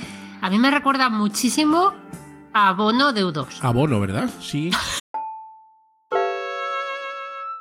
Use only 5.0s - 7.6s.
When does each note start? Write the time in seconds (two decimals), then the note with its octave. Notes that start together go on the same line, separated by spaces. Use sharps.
5.14 A5
6.12 G4 A4 B4 C#5 F5 A5 E6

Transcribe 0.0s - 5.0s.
A mí me recuerda muchísimo a Bono de U2. A Bono, ¿verdad? Sí.